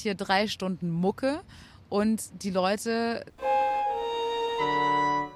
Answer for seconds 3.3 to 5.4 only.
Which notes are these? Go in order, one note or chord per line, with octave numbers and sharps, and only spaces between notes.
C5 G#5
A#4 A#5
D3 F#3 B5